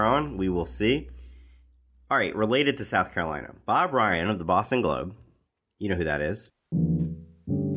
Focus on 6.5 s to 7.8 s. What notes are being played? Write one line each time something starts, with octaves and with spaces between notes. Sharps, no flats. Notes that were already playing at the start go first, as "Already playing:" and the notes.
E2 D3 F3 A#3
G2 D3 A3 C#4 G4